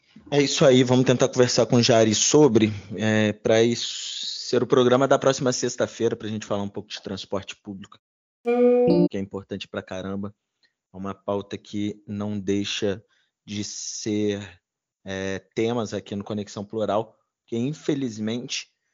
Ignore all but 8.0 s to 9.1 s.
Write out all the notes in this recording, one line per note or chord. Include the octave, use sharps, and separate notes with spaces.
B3
F3 D4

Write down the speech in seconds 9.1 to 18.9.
que é importante para caramba. É uma pauta que não deixa de ser é, temas aqui no Conexão Plural, que infelizmente